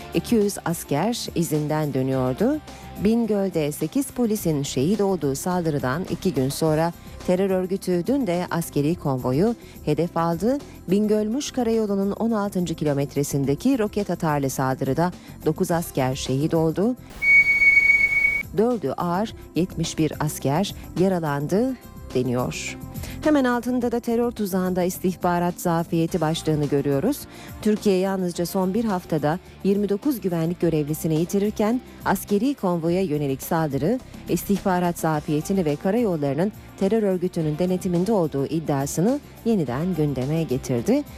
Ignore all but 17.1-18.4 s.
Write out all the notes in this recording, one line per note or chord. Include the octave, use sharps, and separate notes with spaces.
C#7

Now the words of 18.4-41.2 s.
4'ü ağır 71 asker yaralandı deniyor. Hemen altında da terör tuzağında istihbarat zafiyeti başlığını görüyoruz. Türkiye yalnızca son bir haftada 29 güvenlik görevlisini yitirirken askeri konvoya yönelik saldırı, istihbarat zafiyetini ve karayollarının terör örgütünün denetiminde olduğu iddiasını yeniden gündeme getirdi.